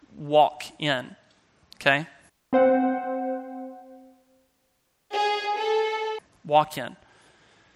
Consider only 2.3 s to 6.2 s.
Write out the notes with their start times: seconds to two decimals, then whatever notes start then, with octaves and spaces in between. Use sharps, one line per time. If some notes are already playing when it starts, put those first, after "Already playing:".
2.53 C4 C5 F#5
5.13 G#4
5.56 A4